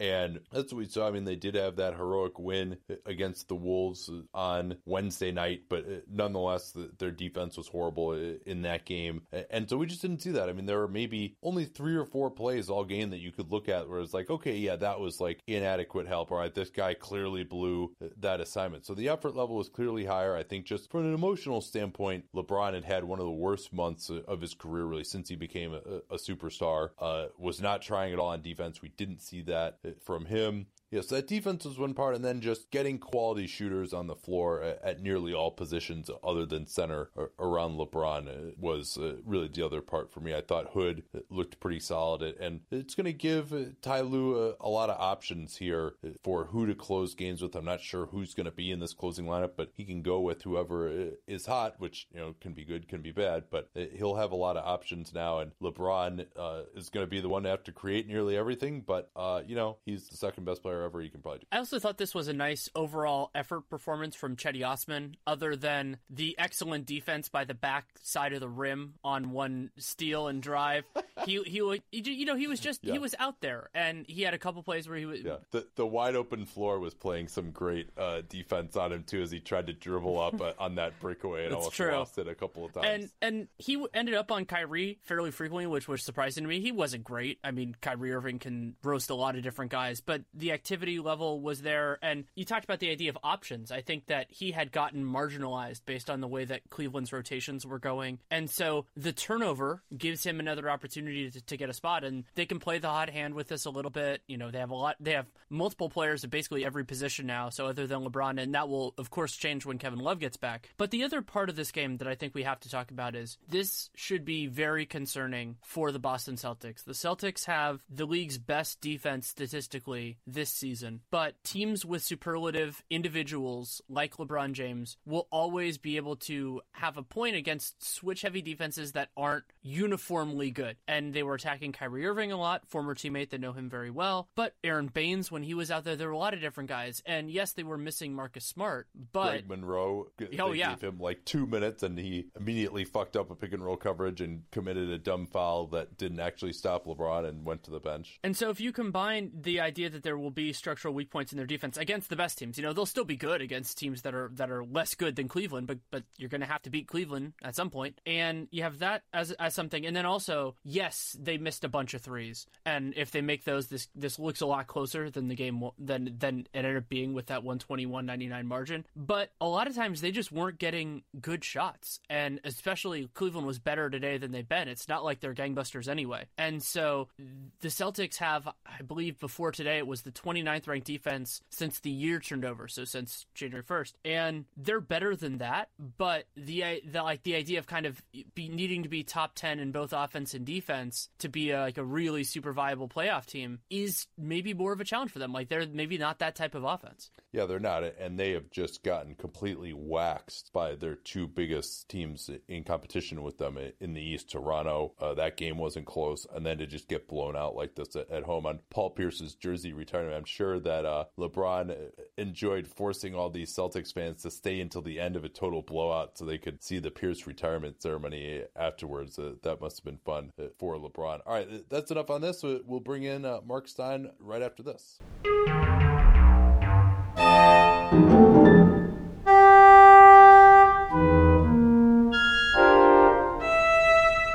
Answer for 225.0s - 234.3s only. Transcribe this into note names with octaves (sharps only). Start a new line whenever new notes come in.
G#4
D#3
F2
D3
D1
B1
G2
F2 D#5 A5
E2 F#3 D#4
A3 A#3 C4 F#4 A4
D#3 A3 A#3 D4
F1 F2 G#3 A6
G4
E2 D#3 B4
A#3
F6 G#6
D4 F4 G4 A#4 C5
E5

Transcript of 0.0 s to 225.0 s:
And that's what we saw. I mean, they did have that heroic win against the Wolves on Wednesday night, but uh, nonetheless, their defense was horrible uh, in that game. And so we just didn't see that. I mean, there were maybe only three or four plays all game that you could look at where it's like, okay, yeah, that was like inadequate help. All right, this guy clearly blew that assignment. So the effort level was clearly higher. I think just from an emotional standpoint, LeBron had had one of the worst months of his career, really, since he became a, a superstar. Uh, was not trying at all on defense. We didn't see that from him. Yes, that defense was one part, and then just getting quality shooters on the floor at, at nearly all positions other than center around LeBron uh, was uh, really the other part for me. I thought Hood uh, looked pretty solid, and it's going to give Ty Lue a, a, lot of options here for who to close games with. I'm not sure who's going to be in this closing lineup, but he can go with whoever is hot, which you know can be good, can be bad, but he'll have a lot of options now. And LeBron uh, is going to be the one to have to create nearly everything, but uh, you know he's the second best player wherever you can probably do. I also thought this was a nice overall effort performance from Cedi Osman, other than the excellent defense by the back side of the rim on one steal and drive. he, he, he, you know, he was just, yeah. he was out there and he had a couple plays where he was. Yeah. The, the wide open floor was playing some great uh, defense on him too as he tried to dribble up uh, on that breakaway and almost true. lost it a couple of times. And, and he ended up on Kyrie fairly frequently, which was surprising to me. He wasn't great. I mean, Kyrie Irving can roast a lot of different guys, but the activity level was there. And you talked about the idea of options. I think that he had gotten marginalized based on the way that Cleveland's rotations were going. And so the turnover gives him another opportunity to, to, get a spot. And they can play the hot hand with this a little bit. You know, they have a lot, they have multiple players at basically every position now. So other than LeBron, and that will, of course, change when Kevin Love gets back. But the other part of this game that I think we have to talk about is this should be very concerning for the Boston Celtics. The Celtics have the league's best defense statistically this season, but teams with superlative individuals like LeBron James will always be able to have a point against switch heavy defenses that aren't uniformly good. And they were attacking Kyrie Irving a lot, former teammate that know him very well. But Aron Baynes, when he was out there, there were a lot of different guys. And yes, they were missing Marcus Smart, but Greg Monroe, oh, yeah. gave him like two minutes and he immediately fucked up a pick and roll coverage and committed a dumb foul that didn't actually stop LeBron and went to the bench. And so if you combine the idea that there will be be structural weak points in their defense against the best teams. You know, they'll still be good against teams that are that are less good than Cleveland, but but you're going to have to beat Cleveland at some point. and you have that as as something. And then also, yes, they missed a bunch of threes, and if they make those, this this looks a lot closer than the game than than it ended up being with that 121-99 margin. But a lot of times they just weren't getting good shots, and especially Cleveland was better today than they've been. It's not like they're gangbusters anyway, and so the Celtics have, I believe, before today it was the 29th ranked defense since the year turned over, so since January 1st, and they're better than that. But the, the like the idea of kind of needing to be top 10 in both offense and defense to be a, like a really super viable playoff team is maybe more of a challenge for them. Like they're maybe not that type of offense. Yeah, they're not, and they have just gotten completely waxed by their two biggest teams in competition with them in the East. Toronto, uh, that game wasn't close, and then to just get blown out like this at home on Paul Pierce's jersey retirement. I'm sure that uh, LeBron enjoyed forcing all these Celtics fans to stay until the end of a total blowout so they could see the Pierce retirement ceremony afterwards. Uh, that must have been fun uh, for LeBron. All right, that's enough on this. We'll bring in uh, Mark Stein right after this.